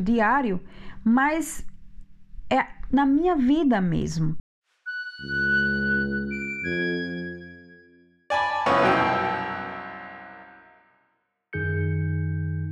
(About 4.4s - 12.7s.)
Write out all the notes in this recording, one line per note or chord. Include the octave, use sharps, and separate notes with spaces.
F#6
C#2
D7
F2 G#6
D5 G#5 A5 B5
C2 F2 B3 C#4 C#6
C2 F#2 B2 G5 E6
F#2 D#3 D#4 G#4 G6 C#7